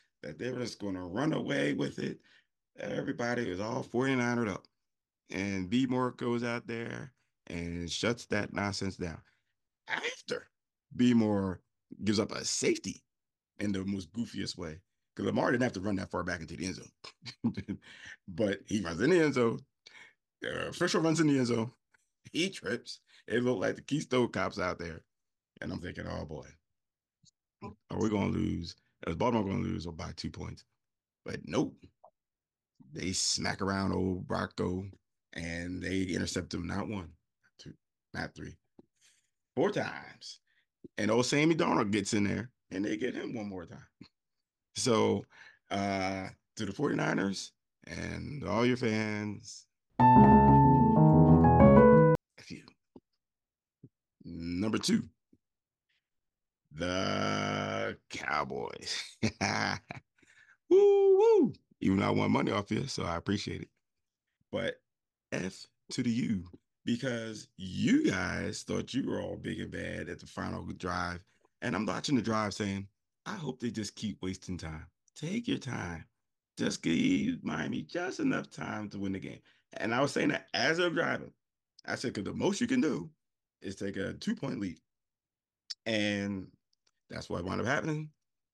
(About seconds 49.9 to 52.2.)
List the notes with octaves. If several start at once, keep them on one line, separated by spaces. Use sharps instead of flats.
B2 A5
C#2
A5
C#2
C#3 A5
E2
A3
D#3
E2
E2
B2 G#5
C#2 C#5
A3 B4
D#3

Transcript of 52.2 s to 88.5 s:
F you. Number two, the Cowboys. woo woo. Even though I won money off you, so I appreciate it. But F to the U because you guys thought you were all big and bad at the final drive. And I'm watching the drive saying, I hope they just keep wasting time. Take your time. Just give Miami just enough time to win the game. And I was saying that as I'm driving. I said, because the most you can do is take a two point lead. And that's what wound up happening.